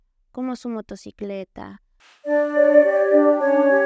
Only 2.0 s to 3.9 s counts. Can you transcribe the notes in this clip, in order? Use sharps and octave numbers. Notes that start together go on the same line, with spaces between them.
D4 D5
C#5
G4
D4
C#4 C#5
G4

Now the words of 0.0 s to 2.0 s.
como su motocicleta,